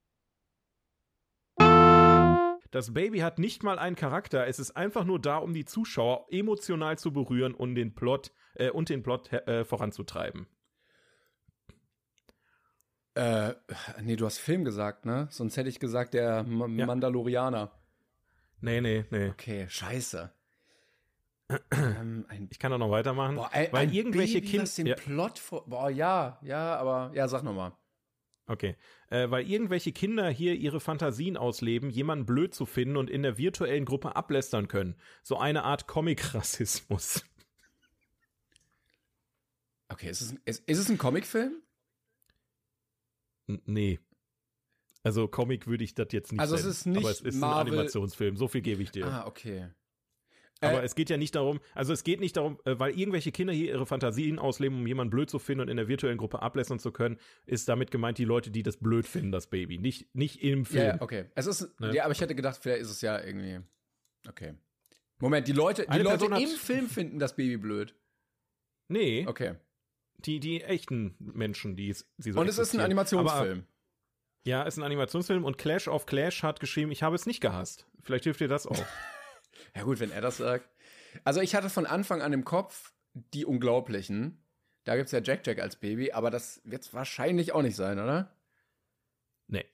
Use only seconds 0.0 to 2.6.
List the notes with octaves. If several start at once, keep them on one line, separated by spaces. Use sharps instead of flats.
E2 F4 A4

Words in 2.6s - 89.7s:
Das Baby hat nicht mal einen Charakter, es ist einfach nur da, um die Zuschauer emotional zu berühren und den Plot äh, und den Plot äh, voranzutreiben. Äh, nee, du hast Film gesagt, ne? Sonst hätte ich gesagt, der M Ja. Mandalorianer. Nee, nee, nee. Okay, scheiße. ähm, Ich kann auch noch weitermachen, boah, ein, weil ein irgendwelche Baby, was den Kinder Plot vor, boah, ja, ja, aber, ja, sag noch mal. Okay. Äh, weil irgendwelche Kinder hier ihre Fantasien ausleben, jemanden blöd zu finden und in der virtuellen Gruppe ablästern können. So eine Art Comic-Rassismus. Okay, ist es, ist, ist es ein Comicfilm? N- nee. Also Comic würde ich das jetzt nicht Also es nennen. ist nicht Aber es ist Marvel- ein Animationsfilm, so viel gebe ich dir. Ah, okay. Aber äh, es geht ja nicht darum, also es geht nicht darum, äh, weil irgendwelche Kinder hier ihre Fantasien ausleben, um jemanden blöd zu finden und in der virtuellen Gruppe ablästern zu können, ist damit gemeint die Leute, die das blöd finden, das Baby. Nicht, nicht im Film. ja, okay. Es ist, Ne? ja, aber ich hätte gedacht, vielleicht ist es ja irgendwie, okay. Moment, die Leute, die Eine Leute Person im Film finden das Baby blöd. Nee, Okay. die, die echten Menschen, die es, sie so Und es ist ein. Animationsfilm. Aber, ja, ist ein Animationsfilm und Clash of Clash hat geschrieben, ich habe es nicht gehasst. Vielleicht hilft dir das auch. Ja gut, wenn er das sagt. Also ich hatte von Anfang an im Kopf die Unglaublichen. Da gibt's ja Jack Jack als Baby, aber das wird's wahrscheinlich auch nicht sein, oder? nee.